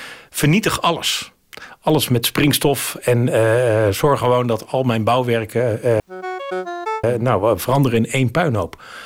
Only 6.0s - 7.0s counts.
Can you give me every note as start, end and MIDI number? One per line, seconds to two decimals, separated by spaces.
6.10 6.21 54
6.22 6.37 66
6.40 6.47 73
6.51 6.60 54
6.66 6.82 65
6.86 6.97 69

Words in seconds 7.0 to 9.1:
nou, veranderen in één puinhoop.